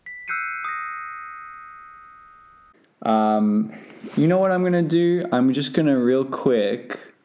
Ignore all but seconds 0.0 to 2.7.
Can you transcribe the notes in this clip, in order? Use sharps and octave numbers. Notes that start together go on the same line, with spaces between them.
B6
E6 F#6 G6 C7 C#7 D#7
D#6 A#6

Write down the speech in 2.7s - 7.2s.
Um, you know what I'm gonna do? I'm just gonna real quick